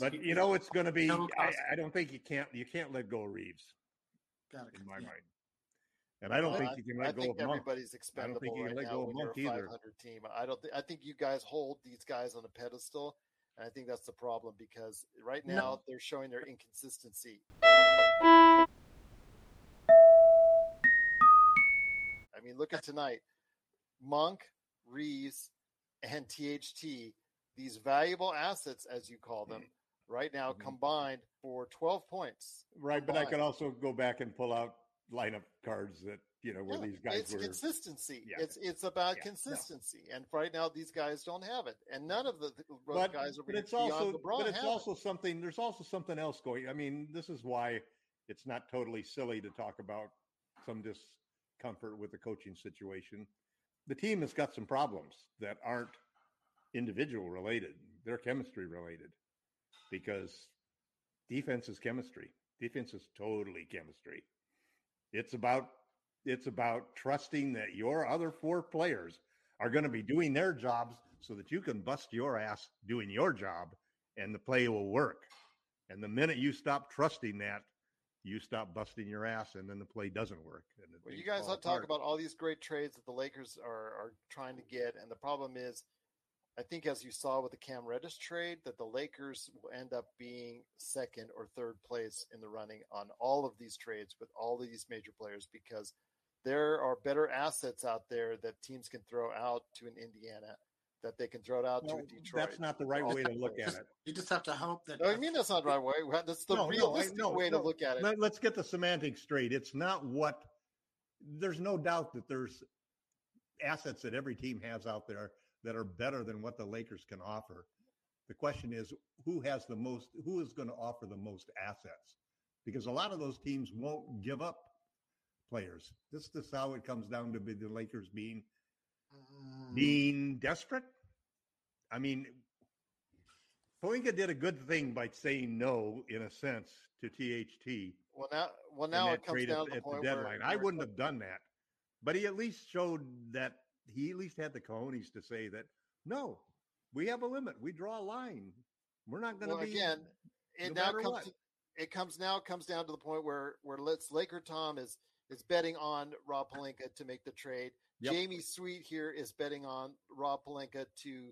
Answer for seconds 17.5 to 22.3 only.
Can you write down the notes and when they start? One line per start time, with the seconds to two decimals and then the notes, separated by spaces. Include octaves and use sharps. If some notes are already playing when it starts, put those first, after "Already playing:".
17.63 E5
18.22 E4
19.89 E5
20.84 A#6
21.21 D#6
21.56 C#7